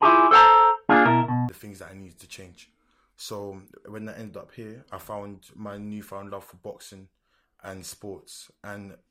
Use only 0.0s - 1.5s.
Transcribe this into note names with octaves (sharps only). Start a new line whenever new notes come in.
E4 F4 G4 G#4 G#5 B5
A4 C5 D5 G5 A5 A#5
A#3 D4 F4 G#4
B2 E4 A#4
B2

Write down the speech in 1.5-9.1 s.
the things that I needed to change. So when I ended up here, I found my newfound love for boxing and sports. And